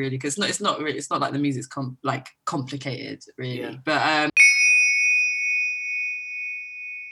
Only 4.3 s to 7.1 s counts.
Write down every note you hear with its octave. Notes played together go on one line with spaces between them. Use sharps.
C#7 D#7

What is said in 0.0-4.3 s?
really, because it's not really it's not like the music's com- like complicated really. Yeah. But